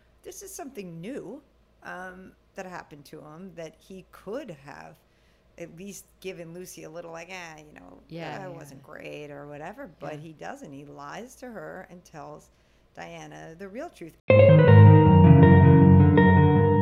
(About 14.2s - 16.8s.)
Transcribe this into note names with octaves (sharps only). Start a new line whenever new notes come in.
G#2 C5
C#5
D#3 C5
B4
G#2 A#4
D#3
F#2
C#3 E3
F#2 A#4
C#3 E3
F#2
D3
F#2 A#4
D3
G2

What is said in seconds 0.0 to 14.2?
this is something new um, that happened to him that he could have at least given Lucy a little like, ah, you know, yeah, yeah. it wasn't great or whatever. But yeah. he doesn't. He lies to her and tells Diana the real truth.